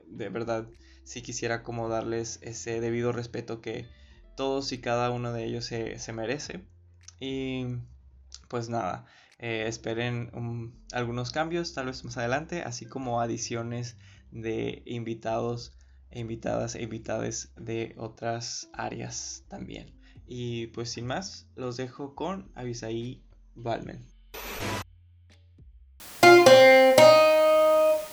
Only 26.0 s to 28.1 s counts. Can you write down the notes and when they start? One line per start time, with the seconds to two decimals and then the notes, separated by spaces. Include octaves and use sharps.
26.23 F4
26.46 C4
26.98 D#4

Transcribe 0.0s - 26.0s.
de verdad si quisiera como darles ese debido respeto que todos y cada uno de ellos se, merece. Y pues nada, eh, esperen algunos cambios tal vez más adelante, así como adiciones de invitados e invitadas e invitades de otras áreas también. Y pues sin más, los dejo con Avisaí Balmen.